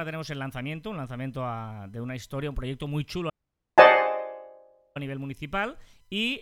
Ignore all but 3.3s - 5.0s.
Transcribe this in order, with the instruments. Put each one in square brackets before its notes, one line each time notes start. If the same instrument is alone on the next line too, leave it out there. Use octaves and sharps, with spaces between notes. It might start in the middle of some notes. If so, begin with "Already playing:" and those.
[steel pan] C5 D5 D#5 F#5 G#5 A5